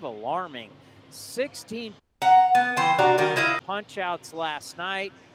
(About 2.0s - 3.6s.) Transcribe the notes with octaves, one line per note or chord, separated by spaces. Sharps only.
F#5 A#5
B3
E3 C5 G5
C3 D4 F#4 A#5
D#3 G3 D#4 A#4
D#4 E4 D#5 F5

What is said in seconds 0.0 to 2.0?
alarming. 16